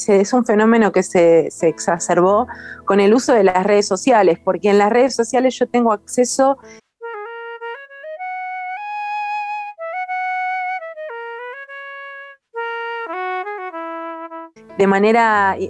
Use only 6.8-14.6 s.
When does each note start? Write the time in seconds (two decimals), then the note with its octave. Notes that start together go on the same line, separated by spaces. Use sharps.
7.01 A#4
7.14 G#4
7.25 A#4
7.60 A#4
7.75 C#5
7.89 C#5
8.04 D#5
8.18 F#5
8.77 G#5
9.79 E5
9.93 F#5
10.07 F#5
10.80 E5
10.95 D#5
11.09 A#4
11.39 B4
11.53 C#5
11.68 C#5
12.55 A#4
13.08 E4
13.13 F#4
13.44 G#4
13.58 F#4
13.72 E4
14.30 E4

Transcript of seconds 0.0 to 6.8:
se, es un fenómeno que se, exacerbó con el uso de las redes sociales, porque en las redes sociales yo tengo acceso